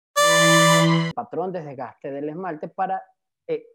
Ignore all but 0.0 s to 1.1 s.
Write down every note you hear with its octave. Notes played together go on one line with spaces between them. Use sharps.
E3 D5 B5 C6